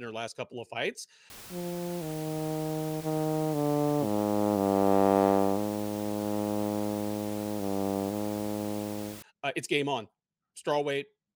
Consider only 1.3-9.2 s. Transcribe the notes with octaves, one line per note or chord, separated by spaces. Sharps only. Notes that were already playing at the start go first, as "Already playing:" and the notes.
F3
D#3
D#3
D3
G#2
G2
G#2
G2
G#2